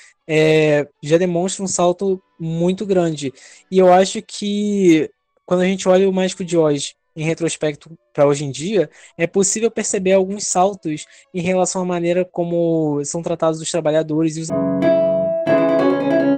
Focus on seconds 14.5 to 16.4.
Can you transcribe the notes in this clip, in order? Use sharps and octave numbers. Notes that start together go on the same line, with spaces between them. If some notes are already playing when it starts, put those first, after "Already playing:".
Already playing: F#2 C#3 E3 G#3 E4
E4
C#2 C#3 E3 G#3 E4
E4
E4
C#4 F#4
C#4
C#4
E4
C#4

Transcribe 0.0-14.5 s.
é, já demonstra um salto muito grande. E eu acho que quando a gente olha o Mágico de Oz em retrospecto para hoje em dia, é possível perceber alguns saltos em relação à maneira como são tratados os trabalhadores e os